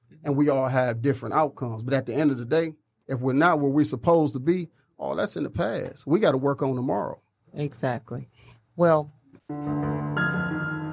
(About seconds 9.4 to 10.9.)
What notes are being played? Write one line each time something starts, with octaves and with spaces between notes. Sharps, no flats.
D3
D2
D2
D2
F2 F6 G#6
F2
D#3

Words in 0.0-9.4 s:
and we all have different outcomes. But at the end of the day, if we're not where we're supposed to be, all that's in the past. We got to work on tomorrow. Exactly. Well,